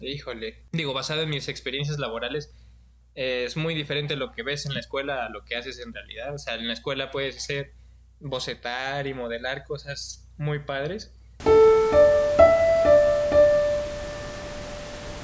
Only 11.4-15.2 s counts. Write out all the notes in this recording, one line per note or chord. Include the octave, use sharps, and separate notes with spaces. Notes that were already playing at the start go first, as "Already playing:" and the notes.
A4
D5
E5
D5
D5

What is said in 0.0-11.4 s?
Híjole. Digo, basado en mis experiencias laborales, eh, es muy diferente lo que ves en la escuela a lo que haces en realidad. O sea, en la escuela puedes hacer bocetar y modelar cosas muy padres,